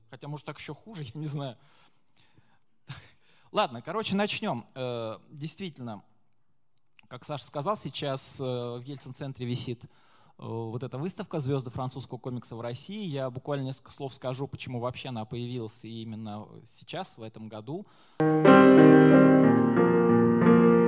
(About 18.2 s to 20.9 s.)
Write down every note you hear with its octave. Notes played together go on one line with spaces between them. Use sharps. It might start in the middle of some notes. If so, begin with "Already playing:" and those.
Already playing: D#3
G3 C4
D#3
G3 C4
A#2
F3 A#3
A#2
F3 A#3